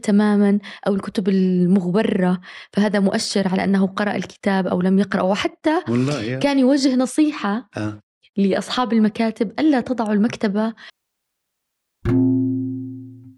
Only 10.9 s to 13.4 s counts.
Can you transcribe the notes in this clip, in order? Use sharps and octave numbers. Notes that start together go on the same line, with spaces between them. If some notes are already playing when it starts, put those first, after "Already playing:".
A#2 C4